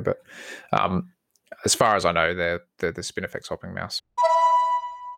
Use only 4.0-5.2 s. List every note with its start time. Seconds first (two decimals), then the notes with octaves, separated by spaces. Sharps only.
4.18 B5
4.23 E5
4.28 B5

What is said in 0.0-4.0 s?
But um, as far as I know, they're, they're the Spinifex hopping mouse.